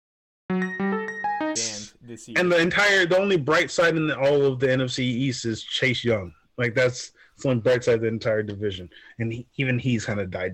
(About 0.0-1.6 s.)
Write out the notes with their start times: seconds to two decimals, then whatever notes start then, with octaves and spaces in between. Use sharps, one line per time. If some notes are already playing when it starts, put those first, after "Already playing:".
0.50 F#3
0.62 A#6
0.79 G3
0.92 A4
1.08 A#6
1.24 G#5
1.41 D#4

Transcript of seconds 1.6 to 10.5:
be banned this year. And the entire, the only bright side in the, all of the NFC East is Chase Young. Like that's it's on bright the entire division, and he, even he's kind of died